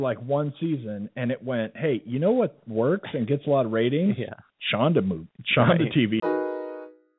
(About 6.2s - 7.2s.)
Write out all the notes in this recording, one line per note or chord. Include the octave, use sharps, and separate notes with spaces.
D#4 F#4 G#4 A#4 B4 D#5